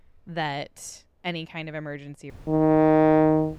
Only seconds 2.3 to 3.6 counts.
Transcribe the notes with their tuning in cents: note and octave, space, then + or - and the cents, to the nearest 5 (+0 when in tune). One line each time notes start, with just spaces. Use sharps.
D#3 +5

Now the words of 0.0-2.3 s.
that any kind of emergency